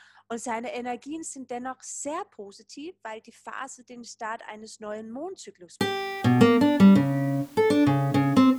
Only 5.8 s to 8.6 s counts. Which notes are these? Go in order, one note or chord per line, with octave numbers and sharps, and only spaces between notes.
G4
B2
A#3
D4
G3
C#3
A4
D4
C#3
C#3
C4